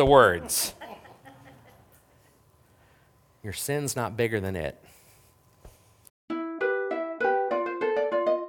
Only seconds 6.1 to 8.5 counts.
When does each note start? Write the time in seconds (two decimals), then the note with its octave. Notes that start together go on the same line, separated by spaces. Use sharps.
6.30 E4
6.61 G4 B4
6.91 E4 E5
7.20 G4 B4
7.51 F4 D5
7.66 C5
7.81 A4 C5
7.96 D5
8.12 F4 D5
8.26 D#5